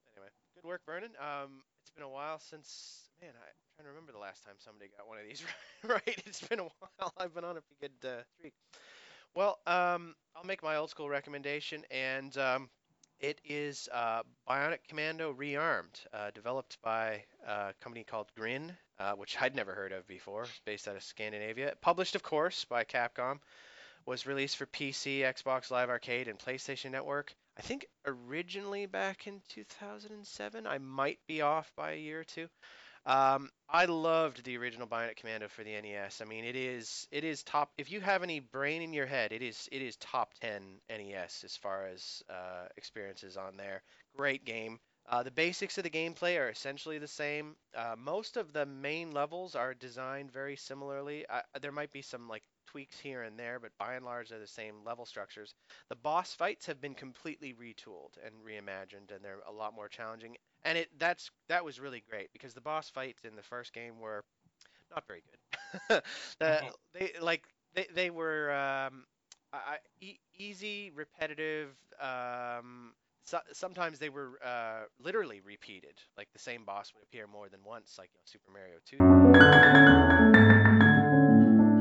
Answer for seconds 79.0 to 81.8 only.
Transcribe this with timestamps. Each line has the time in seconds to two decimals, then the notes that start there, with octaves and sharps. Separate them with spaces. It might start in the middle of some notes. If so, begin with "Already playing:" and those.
Already playing: F#2
79.10 D4
79.25 B3
79.34 G#6
79.40 D3 F#6
79.53 D3 G#6
79.63 A6
79.72 C#4 G#6
79.87 E2 F#6
80.02 C#4
80.10 G#6
80.19 A3
80.34 G#2 A6
80.49 G#2 A6
80.65 A3 A6
80.80 D3 G#6
80.97 D3
81.12 C#4
81.28 A2
81.44 A2
81.59 D4